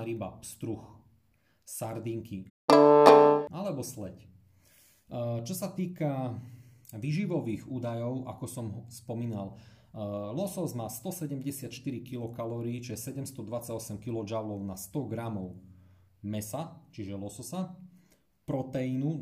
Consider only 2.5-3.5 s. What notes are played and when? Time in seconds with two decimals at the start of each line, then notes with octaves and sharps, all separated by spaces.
2.70 D3 D4 E4
3.06 G#3 A3 C4